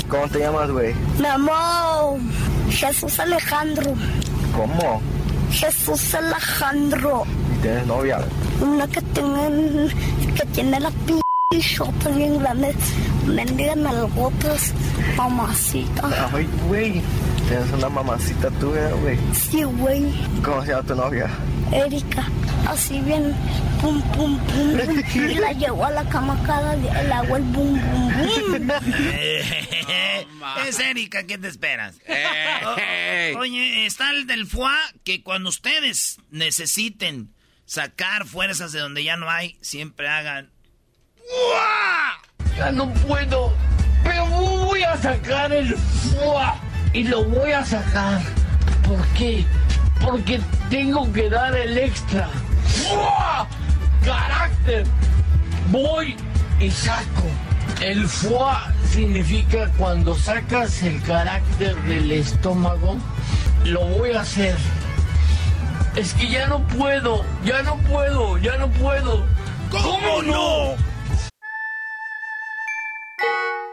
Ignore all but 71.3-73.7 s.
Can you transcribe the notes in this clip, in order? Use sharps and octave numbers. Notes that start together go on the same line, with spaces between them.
A5
D7
F#4 A#4 G#5 B6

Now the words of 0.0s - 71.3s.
¿Cómo te llamas, güey? Me llamo Jesús Alejandro. ¿Cómo? Jesús Alejandro. ¿Tienes novia? Una que tiene, que tiene la p chota bien grande. Bendigan algotas, mamacita. Ay, güey. Tienes una mamacita tuya, güey. Sí, güey. ¿Cómo se llama tu novia? Erika. Así bien, pum, pum, pum, pum. Y la llevo a la cama cada día. Le hago el bum, bum, bum. es Erika, ¿qué te esperas? O- oye, está el del foie que cuando ustedes necesiten sacar fuerzas de donde ya no hay, siempre hagan. Ya no puedo, pero voy a sacar el foie y lo voy a sacar. ¿Por qué? Porque tengo que dar el extra. ¡Fua! ¡Carácter! Voy y saco. El foie significa cuando sacas el carácter del estómago, lo voy a hacer. Es que ya no puedo, ya no puedo, ya no puedo. ¿Cómo, no?